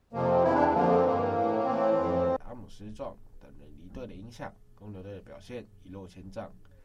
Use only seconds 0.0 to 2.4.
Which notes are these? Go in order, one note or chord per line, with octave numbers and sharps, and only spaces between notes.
F2 C3 F3 A#3
C4
E2 E3 E4
D4
F2 D3 F3 A#3
C4
G2 E3 A#3
A2 E3
A2 E3 C4
F2 E3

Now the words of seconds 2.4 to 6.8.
阿姆斯壮等人离队的影响。公牛队的表现一落千丈。